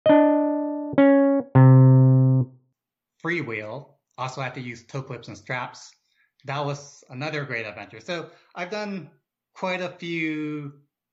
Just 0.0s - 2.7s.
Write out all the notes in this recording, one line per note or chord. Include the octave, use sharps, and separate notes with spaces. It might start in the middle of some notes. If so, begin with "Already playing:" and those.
D4 D#5
C#4
C3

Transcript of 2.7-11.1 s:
freewheel. Also had to use toe clips and straps. That was another great adventure. So I've done quite a few